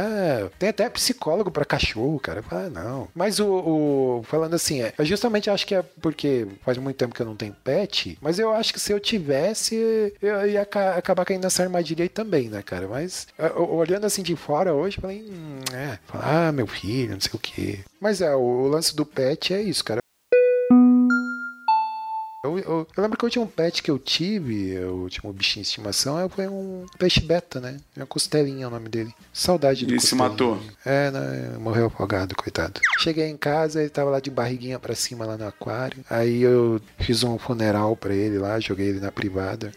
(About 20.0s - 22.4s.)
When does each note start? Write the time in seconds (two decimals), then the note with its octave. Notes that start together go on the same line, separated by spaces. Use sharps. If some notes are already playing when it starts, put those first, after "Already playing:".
20.32 B4
20.70 B3
21.10 F6
21.68 A5